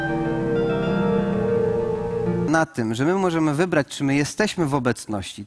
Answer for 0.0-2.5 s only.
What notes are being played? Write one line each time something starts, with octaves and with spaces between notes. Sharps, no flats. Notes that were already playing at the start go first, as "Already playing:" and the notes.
Already playing: E2 D3 G5
A#3
C3
G3
G3 F5
A#3 E5
F2 F5
A#3
A3
A#2
F3
A#2
A3
A#2
A#2
F3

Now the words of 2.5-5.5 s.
na tym, że my możemy wybrać, czy my jesteśmy w obecności,